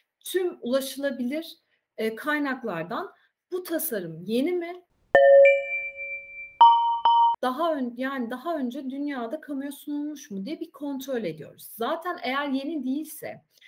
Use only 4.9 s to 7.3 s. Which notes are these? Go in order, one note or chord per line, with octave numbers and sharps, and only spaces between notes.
C#5
D7
A#5
A#5